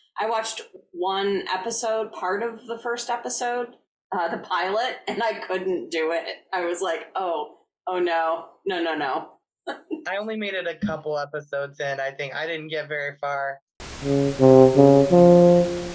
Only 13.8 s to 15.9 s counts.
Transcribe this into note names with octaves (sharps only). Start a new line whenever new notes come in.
C#3
C3
C#3
F3